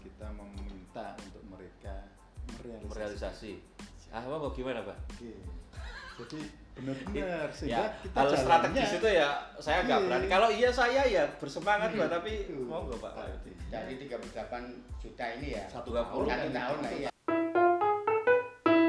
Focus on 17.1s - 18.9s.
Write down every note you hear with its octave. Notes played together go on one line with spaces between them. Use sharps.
E4
F4
G#4
A4
B4
E4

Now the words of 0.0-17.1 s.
kita meminta untuk mereka merealisasi. Ah, Bang, gimana, Pak? Oke. Jadi benar-benar ya, sehingga kita hal jalannya- strategis itu ya saya nggak Iya. berani. Kalau iya saya ya bersemangat Iya, Pak, tapi betul. monggo Pak. Dari 38 juta ini ya. satu Dua tahun puluh. Satu tahun lah, iya.